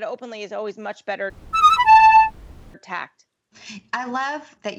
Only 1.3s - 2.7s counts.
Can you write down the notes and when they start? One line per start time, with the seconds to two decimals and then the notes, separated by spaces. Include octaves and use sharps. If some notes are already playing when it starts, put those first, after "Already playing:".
1.54 E6
1.62 D#6
1.70 E6
1.77 B5
1.85 A5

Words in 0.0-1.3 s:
it openly is always much better